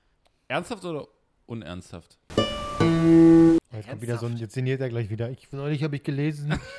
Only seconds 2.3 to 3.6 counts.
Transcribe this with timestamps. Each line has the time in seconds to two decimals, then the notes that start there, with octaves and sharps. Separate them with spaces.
2.38 D5
2.80 E3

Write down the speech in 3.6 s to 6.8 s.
Jetzt kommt wieder so ein, jetzt sinniert er gleich wieder. Ich, neulich habe ich gelesen,